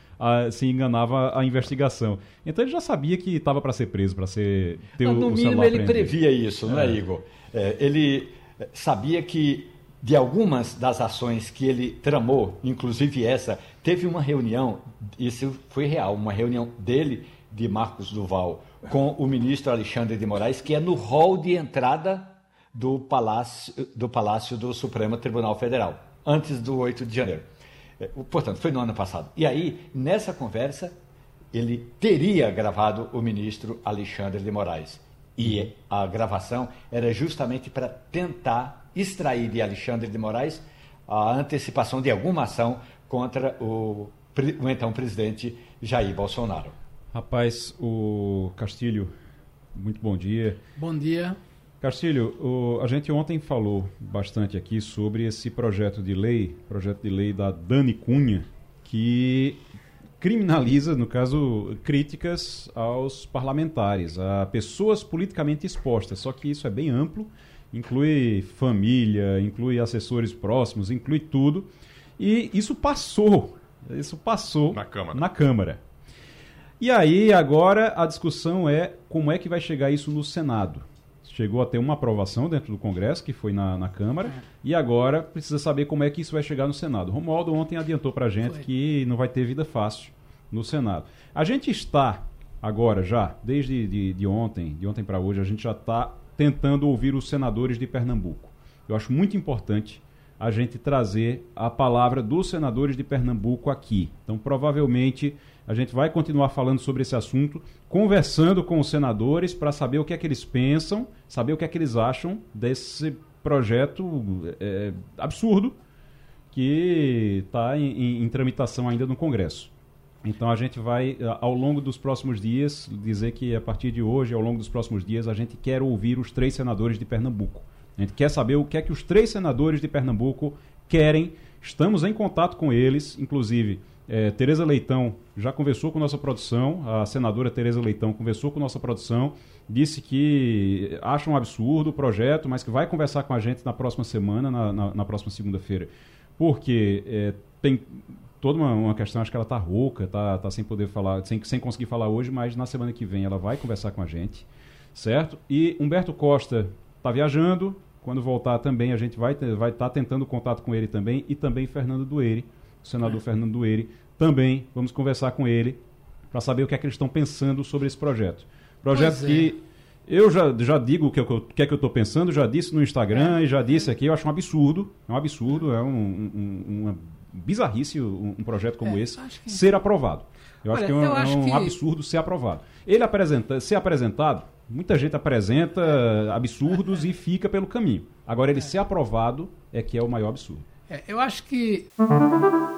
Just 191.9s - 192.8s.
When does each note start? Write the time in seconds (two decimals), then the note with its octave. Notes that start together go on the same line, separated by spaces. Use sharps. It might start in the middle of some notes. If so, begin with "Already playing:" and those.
191.99 A3
192.10 D3
192.20 D4
192.32 E4
192.43 G4
192.53 E4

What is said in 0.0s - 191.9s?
a, se enganava a investigação. Então ele já sabia que estava para ser preso, para ser ter no, o, no mínimo ele previa isso, é, é Igor? É, ele sabia que de algumas das ações que ele tramou, inclusive essa, teve uma reunião, isso foi real, uma reunião dele, de Marcos Duval, com o ministro Alexandre de Moraes, que é no hall de entrada do Palácio do, Palácio do Supremo Tribunal Federal, antes do 8 de janeiro. É, portanto, foi no ano passado. E aí, nessa conversa, ele teria gravado o ministro Alexandre de Moraes. E a gravação era justamente para tentar extrair de Alexandre de Moraes a antecipação de alguma ação contra o, o então presidente Jair Bolsonaro. Rapaz, o Castilho, muito bom dia. Bom dia. Castilho, o, a gente ontem falou bastante aqui sobre esse projeto de lei, projeto de lei da Dani Cunha, que criminaliza, no caso, críticas aos parlamentares, a pessoas politicamente expostas. Só que isso é bem amplo inclui família, inclui assessores próximos, inclui tudo. E isso passou, isso passou na Câmara. Na Câmara. E aí agora a discussão é como é que vai chegar isso no Senado. Chegou a ter uma aprovação dentro do Congresso, que foi na, na Câmara, e agora precisa saber como é que isso vai chegar no Senado. Romualdo ontem adiantou para a gente foi. que não vai ter vida fácil no Senado. A gente está agora já, desde de, de ontem, de ontem para hoje, a gente já está tentando ouvir os senadores de Pernambuco. Eu acho muito importante a gente trazer a palavra dos senadores de Pernambuco aqui. Então, provavelmente, a gente vai continuar falando sobre esse assunto, conversando com os senadores para saber o que é que eles pensam, saber o que é que eles acham desse projeto é, absurdo que está em, em, em tramitação ainda no Congresso. Então a gente vai, eh, ao longo dos próximos dias, dizer que a partir de hoje, ao longo dos próximos dias, a gente quer ouvir os três senadores de Pernambuco. A gente quer saber o que é que os três senadores de Pernambuco querem. Estamos em contato com eles, inclusive. É, Tereza Leitão já conversou com nossa produção, a senadora Tereza Leitão conversou com nossa produção, disse que acha um absurdo o projeto, mas que vai conversar com a gente na próxima semana, na, na, na próxima segunda-feira. Porque é, tem toda uma, uma, questão, acho que ela tá rouca, tá, tá sem poder falar, sem, sem conseguir falar hoje, mas na semana que vem ela vai conversar com a gente, certo? E Humberto Costa tá viajando, quando voltar também a gente vai estar vai tá tentando contato com ele também, e também Fernando Dueire, o senador é. Fernando Dueire, também vamos conversar com ele para saber o que é que eles estão pensando sobre esse projeto. Projeto é. que eu já, já digo o que, que é que eu estou pensando, já disse no Instagram é. e já disse aqui, eu acho um absurdo, é um absurdo, é um, um, uma bizarrice um, um projeto como é, esse que... ser aprovado. Eu Olha, acho que é um, é um que... absurdo ser aprovado. Ele apresenta, ser apresentado, muita gente apresenta absurdos e fica pelo caminho. Agora, ele é. ser aprovado é que é o maior absurdo. É, eu acho que.